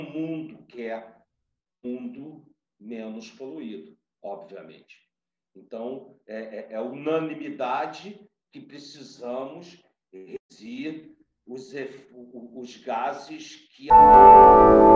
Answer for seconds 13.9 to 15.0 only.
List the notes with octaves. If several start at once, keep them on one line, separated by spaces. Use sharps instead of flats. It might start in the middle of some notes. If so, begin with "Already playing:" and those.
Already playing: A3 F#4 A4 B4
D3
C#4 G4
F#3
A2
A2
D4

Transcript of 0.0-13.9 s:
mundo quer um mundo menos poluído, obviamente. Então é, é, é unanimidade que precisamos reduzir os, os gases que